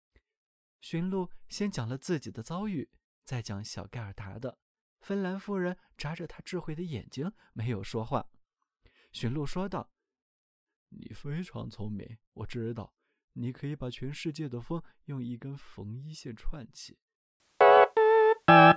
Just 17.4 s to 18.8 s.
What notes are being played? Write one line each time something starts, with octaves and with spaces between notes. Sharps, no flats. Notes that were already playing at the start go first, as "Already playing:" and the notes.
G#4 B4 C#5 E5 F#5
A4
E3 D5 G5 G#5 E6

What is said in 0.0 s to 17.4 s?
驯鹿先讲了自己的遭遇，再讲小盖尔达的。芬兰夫人眨着她智慧的眼睛，没有说话。驯鹿说道：“你非常聪明，我知道，你可以把全世界的风用一根缝衣线串起。